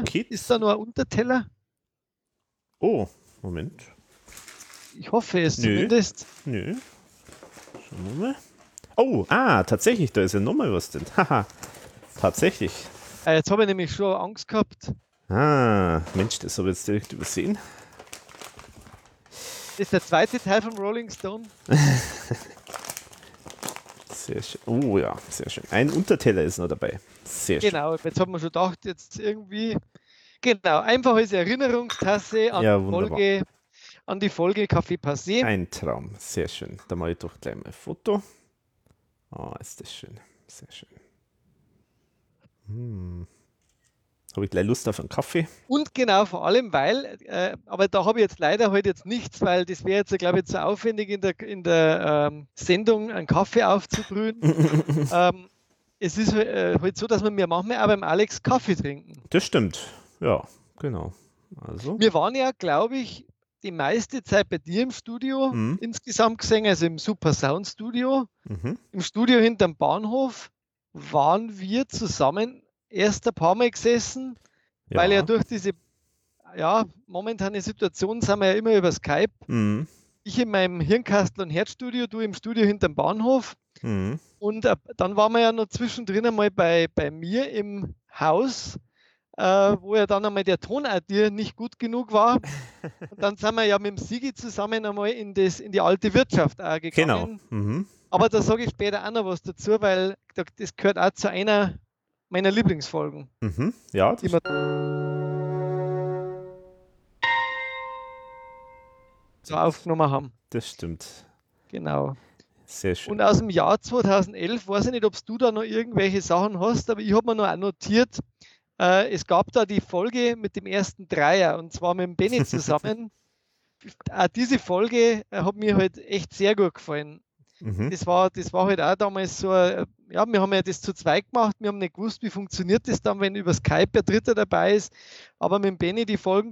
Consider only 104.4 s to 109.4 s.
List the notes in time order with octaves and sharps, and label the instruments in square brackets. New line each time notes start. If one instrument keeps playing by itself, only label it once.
[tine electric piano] D3 F6 [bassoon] F#3
[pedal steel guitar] C5 A#5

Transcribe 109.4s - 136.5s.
da aufgenommen haben. Das stimmt. Genau. Sehr schön. Und aus dem Jahr 2011, weiß ich nicht, ob du da noch irgendwelche Sachen hast, aber ich habe mir noch notiert, äh, es gab da die Folge mit dem ersten Dreier und zwar mit dem Benny zusammen auch diese Folge äh, hat mir halt echt sehr gut gefallen. Mhm. Das, war, das war halt auch damals so, ja, wir haben ja das zu zweit gemacht, wir haben nicht gewusst, wie funktioniert das dann, wenn über Skype ein Dritter dabei ist. Aber mit Benny, die Folgen,